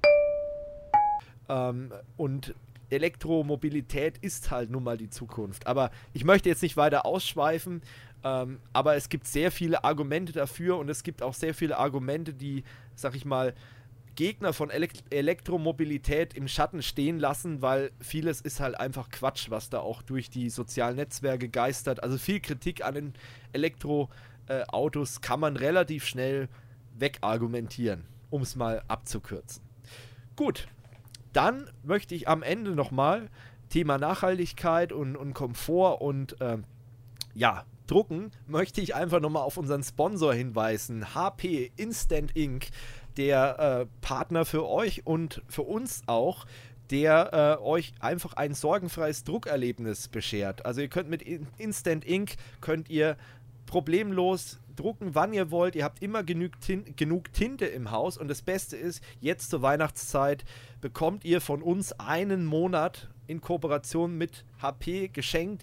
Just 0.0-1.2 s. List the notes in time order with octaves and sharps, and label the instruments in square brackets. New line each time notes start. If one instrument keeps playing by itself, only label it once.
[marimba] D5
[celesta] G#5